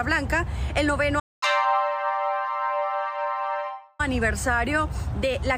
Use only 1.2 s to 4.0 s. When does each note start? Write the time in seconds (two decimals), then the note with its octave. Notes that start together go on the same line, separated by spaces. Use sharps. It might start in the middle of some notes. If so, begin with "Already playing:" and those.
1.42 D5 G5 A#5 C6 E6